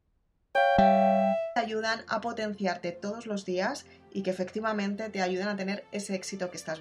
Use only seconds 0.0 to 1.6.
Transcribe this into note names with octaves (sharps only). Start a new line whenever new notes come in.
C#5 F5 G5
G3 E5 G5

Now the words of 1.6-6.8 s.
ayudan a potenciarte todos los días y que efectivamente te ayudan a tener ese éxito que estás